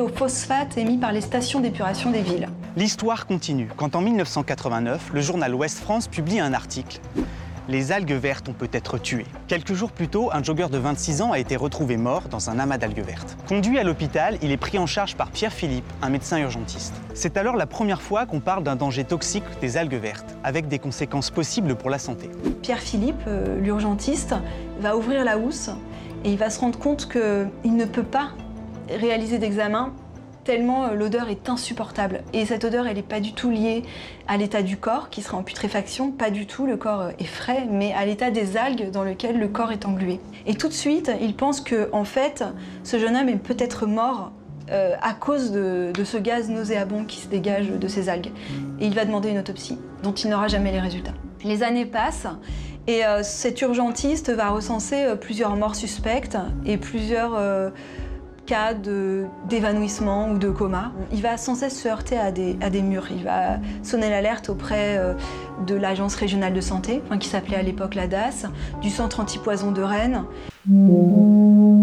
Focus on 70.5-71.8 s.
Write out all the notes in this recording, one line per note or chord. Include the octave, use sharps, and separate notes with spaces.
G3
F3
G#3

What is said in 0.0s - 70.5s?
aux phosphates émis par les stations d'épuration des villes. L'histoire continue quand en 1989, le journal Ouest France publie un article les algues vertes ont peut-être tué. Quelques jours plus tôt, un jogger de 26 ans a été retrouvé mort dans un amas d'algues vertes. Conduit à l'hôpital, il est pris en charge par Pierre Philippe, un médecin urgentiste. C'est alors la première fois qu'on parle d'un danger toxique des algues vertes, avec des conséquences possibles pour la santé. Pierre Philippe, euh, l'urgentiste, va ouvrir la housse et il va se rendre compte qu'il ne peut pas réaliser d'examen tellement euh, l'odeur est insupportable. Et cette odeur, elle n'est pas du tout liée à l'état du corps qui serait en putréfaction, pas du tout, le corps euh, est frais, mais à l'état des algues dans lequel le corps est englué. Et tout de suite, il pense que en fait, ce jeune homme est peut-être mort euh, à cause de, ce gaz nauséabond qui se dégage de ces algues. Et il va demander une autopsie, dont il n'aura jamais les résultats. Les années passent et cet urgentiste va recenser plusieurs morts suspectes et plusieurs cas d'évanouissement ou de coma. Il va sans cesse se heurter à des, murs. Il va sonner l'alerte auprès euh, de l'Agence régionale de santé, qui s'appelait à l'époque la DAS, du centre antipoison de Rennes,